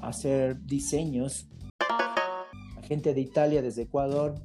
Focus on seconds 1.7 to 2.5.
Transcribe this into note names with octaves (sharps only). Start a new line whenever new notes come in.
C5 D5
A#3
B4 C#5
F#3 C#5 D#5